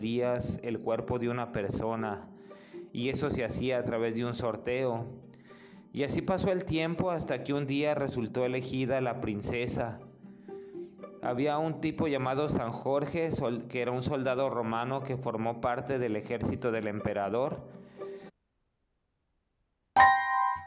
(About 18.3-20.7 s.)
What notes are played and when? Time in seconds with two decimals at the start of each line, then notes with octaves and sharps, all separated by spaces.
19.96 G5 B5 C6 A#6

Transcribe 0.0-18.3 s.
días el cuerpo de una persona, y eso se hacía a través de un sorteo. Y así pasó el tiempo hasta que un día resultó elegida la princesa. Había un tipo llamado San Jorge, que era un soldado romano que formó parte del ejército del emperador,